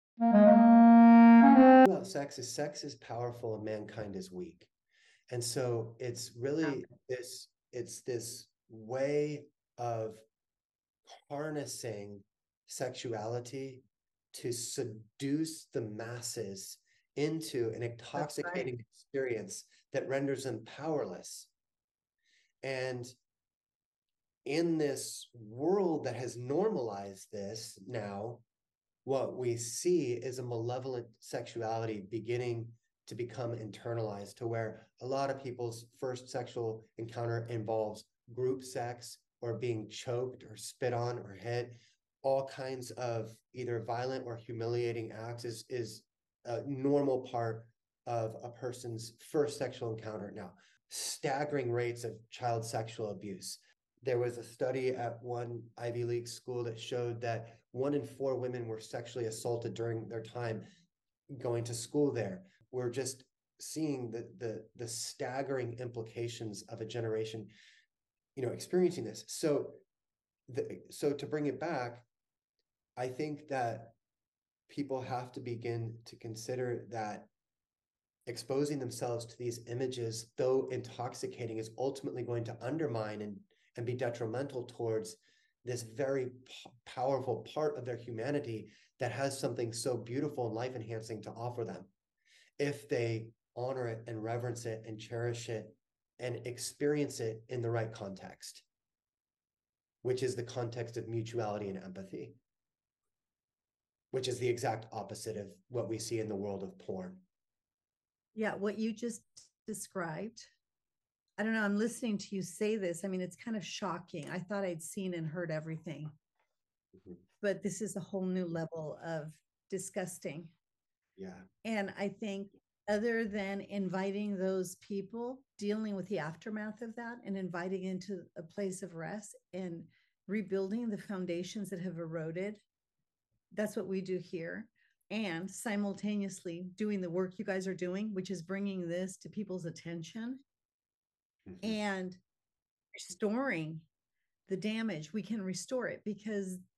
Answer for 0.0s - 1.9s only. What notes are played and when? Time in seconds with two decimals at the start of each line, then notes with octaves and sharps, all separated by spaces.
0.20 A#3
0.32 G#3
0.46 A#3
1.42 C#4
1.54 C4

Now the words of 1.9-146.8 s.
about sex is sex is powerful and mankind is weak. And so it's really this it's this way of harnessing sexuality to seduce the masses into an intoxicating right. experience that renders them powerless. And in this world that has normalized this now, what we see is a malevolent sexuality beginning to become internalized to where a lot of people's first sexual encounter involves group sex or being choked or spit on or hit all kinds of either violent or humiliating acts is is a normal part of a person's first sexual encounter. Now, staggering rates of child sexual abuse. There was a study at one Ivy League school that showed that one in four women were sexually assaulted during their time going to school there. We're just seeing the the the staggering implications of a generation, you know, experiencing this. So, the, so to bring it back, I think that people have to begin to consider that exposing themselves to these images, though intoxicating, is ultimately going to undermine and, and be detrimental towards this very p- powerful part of their humanity that has something so beautiful and life enhancing to offer them. If they honor it and reverence it and cherish it and experience it in the right context, which is the context of mutuality and empathy which is the exact opposite of what we see in the world of porn. Yeah, what you just described. I don't know. I'm listening to you say this. I mean, it's kind of shocking. I thought I'd seen and heard everything, mm-hmm. but this is a whole new level of disgusting. Yeah. And I think, other than inviting those people, dealing with the aftermath of that, and inviting into a place of rest and rebuilding the foundations that have eroded that's what we do here and simultaneously doing the work you guys are doing which is bringing this to people's attention mm-hmm. and restoring the damage we can restore it because